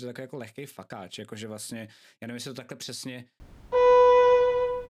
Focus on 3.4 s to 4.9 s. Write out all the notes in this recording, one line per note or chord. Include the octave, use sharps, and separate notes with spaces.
B4